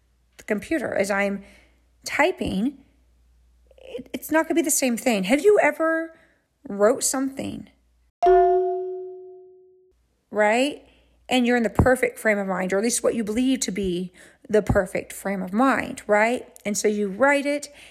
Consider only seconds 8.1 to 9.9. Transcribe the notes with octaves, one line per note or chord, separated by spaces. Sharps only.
F#4 F5